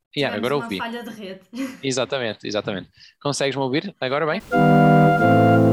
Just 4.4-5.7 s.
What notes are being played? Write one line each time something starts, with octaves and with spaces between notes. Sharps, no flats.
D#3 G3 B3 F5
A2 E3 A3 C4 F5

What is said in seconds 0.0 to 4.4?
Yeah, agora uma ouvi. falha de rede. Exatamente, exatamente. Consegues-me ouvir agora bem?